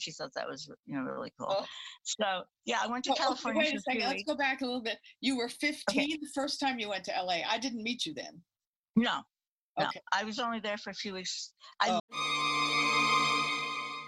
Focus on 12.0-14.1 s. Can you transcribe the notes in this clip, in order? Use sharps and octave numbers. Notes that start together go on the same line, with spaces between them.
D3 A#3 C6 D6 D#6 C#7